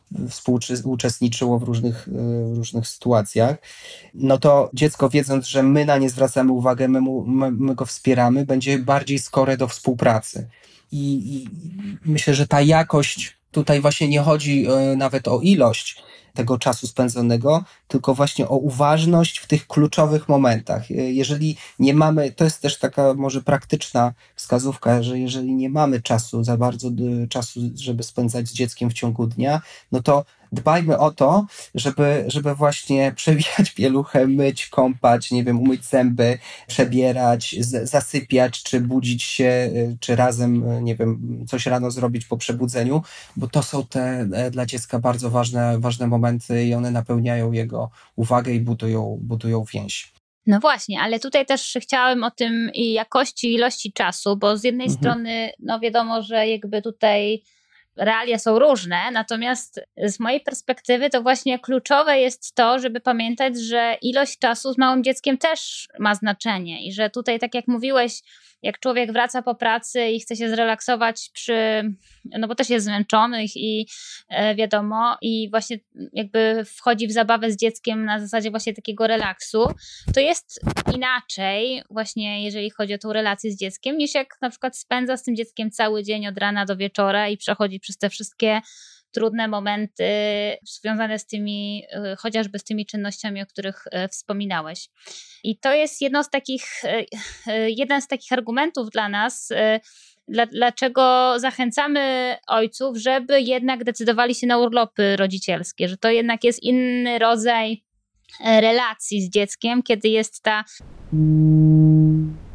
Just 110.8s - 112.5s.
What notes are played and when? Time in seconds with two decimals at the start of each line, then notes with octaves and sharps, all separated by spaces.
111.13 D#3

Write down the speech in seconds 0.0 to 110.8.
współuczestniczyło w różnych, e, różnych sytuacjach, no to dziecko wiedząc, że my na nie zwracamy uwagę, my, mu, my, my go wspieramy, będzie bardziej skore do współpracy. I, I myślę, że ta jakość tutaj właśnie nie chodzi e, nawet o ilość tego czasu spędzonego, tylko właśnie o uważność w tych kluczowych momentach. E, jeżeli nie mamy, to jest też taka może praktyczna wskazówka, że jeżeli nie mamy czasu, za bardzo czasu, żeby spędzać z dzieckiem w ciągu dnia, no to dbajmy o to, żeby, żeby właśnie przewijać pieluchę, myć, kąpać, nie wiem, umyć zęby, przebierać, zasypiać, czy budzić się, y, czy razem, y, nie wiem, coś rano zrobić po przebudzeniu, bo to są te e, dla dziecka bardzo ważne, ważne momenty i one napełniają jego uwagę i budują, budują więź. No właśnie, ale tutaj też chciałem o tym i jakości, ilości czasu, bo z jednej mhm. strony, no wiadomo, że jakby tutaj realia są różne, natomiast z mojej perspektywy to właśnie kluczowe jest to, żeby pamiętać, że ilość czasu z małym dzieckiem też ma znaczenie i że tutaj, tak jak mówiłeś, jak człowiek wraca po pracy i chce się zrelaksować przy, no bo też jest zmęczony i e, wiadomo, i właśnie jakby wchodzi w zabawę z dzieckiem na zasadzie właśnie takiego relaksu, to jest inaczej właśnie jeżeli chodzi o tą relację z dzieckiem, niż jak na przykład spędza z tym dzieckiem cały dzień od rana do wieczora i przechodzi przez te wszystkie trudne momenty związane z tymi, y, chociażby z tymi czynnościami, o których y, wspominałeś. I to jest jedno z takich, y, jeden z takich argumentów dla nas, dlaczego zachęcamy ojców, żeby jednak decydowali się na urlopy rodzicielskie, że to jednak jest inny rodzaj E, relacji z dzieckiem, kiedy jest ta